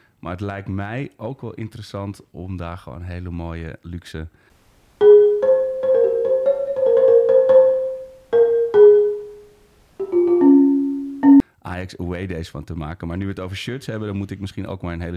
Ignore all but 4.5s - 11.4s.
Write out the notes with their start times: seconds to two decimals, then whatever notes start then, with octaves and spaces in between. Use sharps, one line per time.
5.01 G#4
5.43 C5
5.83 C5
5.94 A#4
6.04 G4
6.25 C5
6.46 C#5
6.67 C#5
6.76 C5
6.86 A#4
6.97 C5
7.08 A#4
7.29 C5
7.49 C5
8.33 A#4
8.74 G#4
10.00 G4
10.12 F4
10.27 F4
10.41 C#4
11.23 C#4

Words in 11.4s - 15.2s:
Ajax Away Days van te maken. Maar nu we het over shirts hebben, dan moet ik misschien ook maar een hele